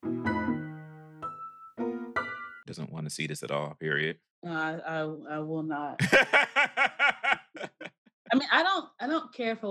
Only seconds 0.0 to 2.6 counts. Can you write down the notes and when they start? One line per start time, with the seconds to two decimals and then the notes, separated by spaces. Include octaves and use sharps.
0.03 B2 E3
0.25 F2 A2 D#4 B5 F#6 B6
0.48 D#3
1.22 E6
1.77 A#3 B3 F4 A#4
2.16 D6 F6 F#6 B6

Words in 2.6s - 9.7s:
doesn't want to see this at all. Period. No, I, I I will not. I mean, I don't I don't care for